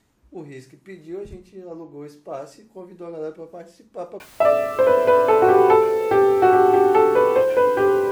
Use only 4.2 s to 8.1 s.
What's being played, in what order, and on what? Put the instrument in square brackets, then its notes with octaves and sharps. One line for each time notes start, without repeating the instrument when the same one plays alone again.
[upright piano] E5
D5
C5
B4
B4
A4
F#4
G4
A4
G4
F#4
G4
G4
A4
B4
C5
B4
G4